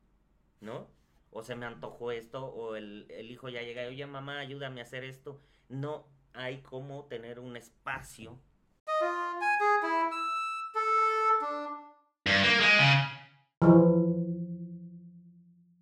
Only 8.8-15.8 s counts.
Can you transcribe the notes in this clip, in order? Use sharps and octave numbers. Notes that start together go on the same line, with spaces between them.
D#5
F4
G#5
G#4
E4
E6
A4
D4
G2
A#3
G#3
C#3
E3 F3